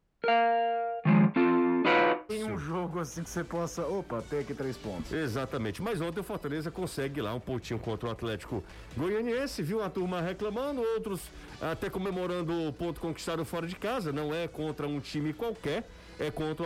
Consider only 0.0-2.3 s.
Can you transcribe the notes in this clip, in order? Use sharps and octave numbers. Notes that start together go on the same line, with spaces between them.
A#4 F5
D#3 F3 G#3
C4 F4 A4
D#4 F4 F#4 B4 C#5 F5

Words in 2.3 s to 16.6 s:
bem um jogo assim que você possa, opa, ter aqui três pontos. Exatamente. Mas ontem o Fortaleza consegue lá um pontinho contra o Atlético Goianiense. Viu a turma reclamando, outros até comemorando o ponto conquistado fora de casa. Não é contra um time qualquer, é contra